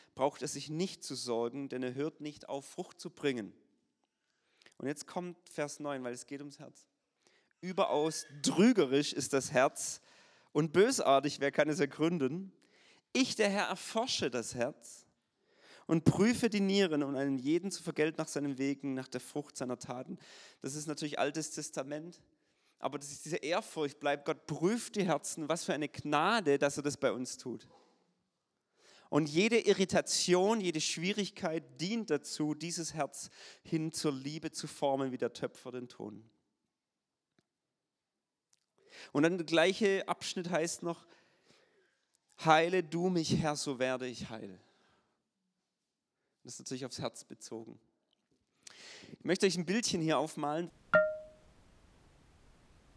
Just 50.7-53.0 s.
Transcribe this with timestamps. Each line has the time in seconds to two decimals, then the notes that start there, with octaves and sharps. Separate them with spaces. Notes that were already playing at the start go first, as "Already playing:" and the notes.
50.94 D#5 F6